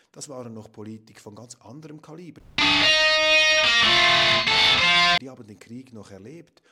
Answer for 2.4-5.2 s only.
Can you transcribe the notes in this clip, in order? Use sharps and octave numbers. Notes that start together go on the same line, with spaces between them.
D4 G#4
D#5 A#5
A#3
A3 F4
E2 A4
F4 C5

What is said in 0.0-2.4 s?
Das waren noch Politik von ganz anderem Kaliber.